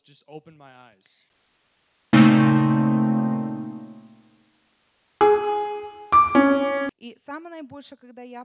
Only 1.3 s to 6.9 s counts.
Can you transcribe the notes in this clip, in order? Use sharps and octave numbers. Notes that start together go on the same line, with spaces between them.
A#2 C#3 A3 A#3 C4 D#4
G#4
D6
C#4